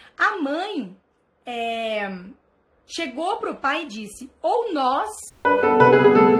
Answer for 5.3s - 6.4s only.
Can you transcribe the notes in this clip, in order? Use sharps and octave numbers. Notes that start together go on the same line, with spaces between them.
D4 B4
B3 A4
C3 B4
G#4
B3
G#4
A3 A4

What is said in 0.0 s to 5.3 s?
A mãe é, chegou pro pai e disse: ou nós